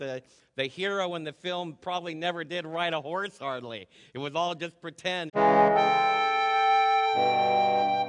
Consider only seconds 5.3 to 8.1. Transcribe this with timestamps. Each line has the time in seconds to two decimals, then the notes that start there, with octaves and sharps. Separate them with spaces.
5.35 C#3 E3 G#3
5.75 A4 G5
7.14 G2 B2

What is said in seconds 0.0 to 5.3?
the, the hero in the film probably never did ride a horse hardly. It was all just pretend